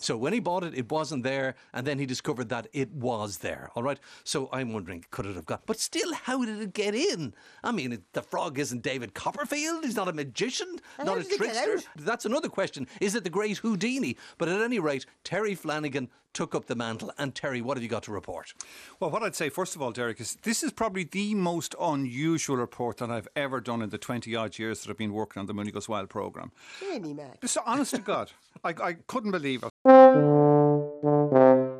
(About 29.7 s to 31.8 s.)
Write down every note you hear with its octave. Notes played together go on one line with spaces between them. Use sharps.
C4
D3
D3
C3